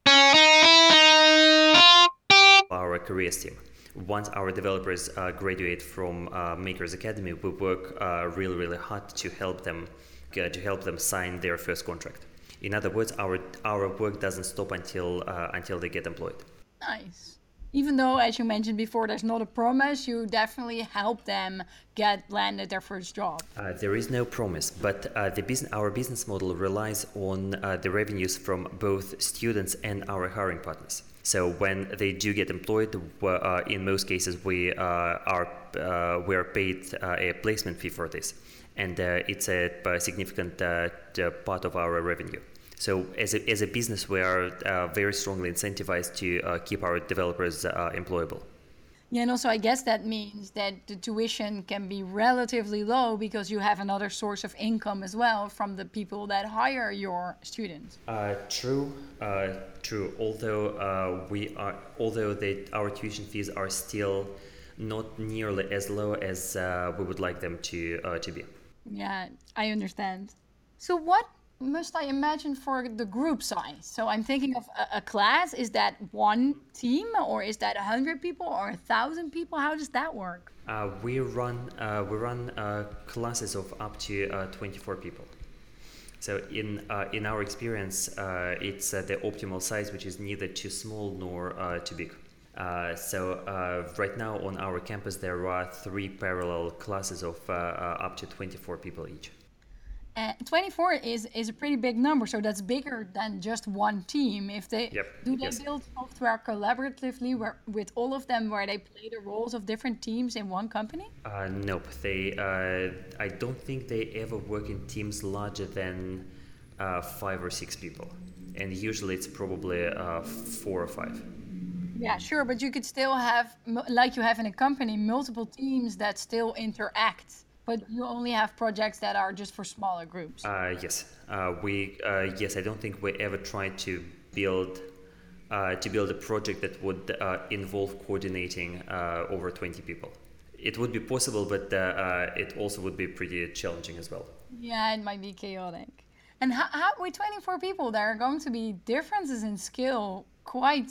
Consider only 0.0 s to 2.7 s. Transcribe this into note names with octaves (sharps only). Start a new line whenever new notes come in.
C#4
D#4
E4
D#4
F4
G4